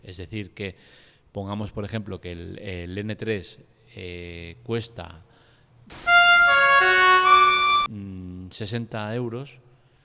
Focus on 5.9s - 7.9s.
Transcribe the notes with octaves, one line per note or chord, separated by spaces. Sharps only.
F5
C#5
F#4
D6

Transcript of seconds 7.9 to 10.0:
60 mm, euros